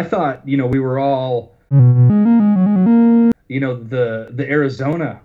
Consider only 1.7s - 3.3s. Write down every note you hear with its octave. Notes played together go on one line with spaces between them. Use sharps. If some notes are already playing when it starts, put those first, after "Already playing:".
C#3
B2
B2
G#3
A#3
G#3
F#3
G#3
F#3
A#3